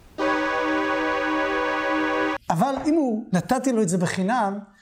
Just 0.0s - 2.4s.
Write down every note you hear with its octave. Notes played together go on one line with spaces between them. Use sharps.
D#4 G4 B4 C#5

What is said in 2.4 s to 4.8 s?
אבל אם הוא, נתתי לו את זה בחינם,